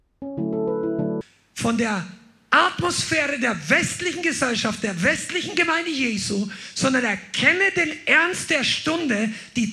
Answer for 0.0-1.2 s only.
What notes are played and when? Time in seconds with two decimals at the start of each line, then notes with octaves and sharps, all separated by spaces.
0.22 C#4
0.37 D3 F#3 A3 E4
0.53 A4
0.67 B4
0.83 E4
0.99 D3 F#3 A3 D4